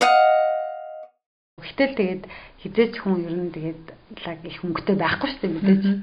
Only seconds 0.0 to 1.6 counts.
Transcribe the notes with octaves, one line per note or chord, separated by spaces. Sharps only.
D#5 F5 F#5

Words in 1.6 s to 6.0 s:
Гэтэл тэгээд хизээч хүн ер нь тэгээд лаг их хөнгөтэй байхгүй шүү дээ. Мэдээж